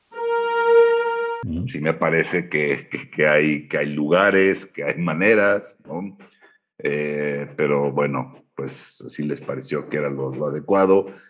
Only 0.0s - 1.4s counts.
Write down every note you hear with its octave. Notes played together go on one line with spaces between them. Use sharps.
A#4